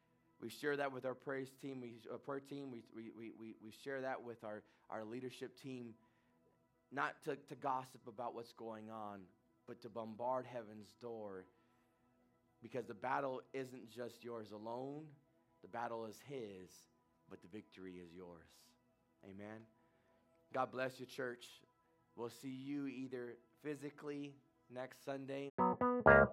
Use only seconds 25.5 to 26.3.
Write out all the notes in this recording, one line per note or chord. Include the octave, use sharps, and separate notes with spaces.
F#3 B3
B3
C#2 A#3 B4 E5 A#5